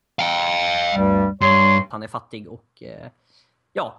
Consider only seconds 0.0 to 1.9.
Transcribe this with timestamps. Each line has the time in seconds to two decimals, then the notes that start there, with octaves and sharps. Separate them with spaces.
0.19 F5 G5
0.93 D2 G2 G3
1.41 G2 C#5 C6